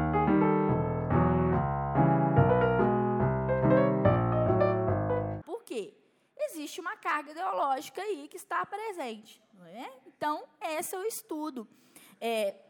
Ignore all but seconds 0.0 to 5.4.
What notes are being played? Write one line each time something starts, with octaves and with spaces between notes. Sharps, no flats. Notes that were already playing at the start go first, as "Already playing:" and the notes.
Already playing: D#2
G#4
D#3 G3
A4
E1
E2 B2 F#3
C#2
C#3 E3 G3
B1 A#4
B4
A#4
B2 G#3
C2
C5
C3 D#3 G3
C5
C#5
A#1 D5
D#5
A2 F#3
D5
G#1
B4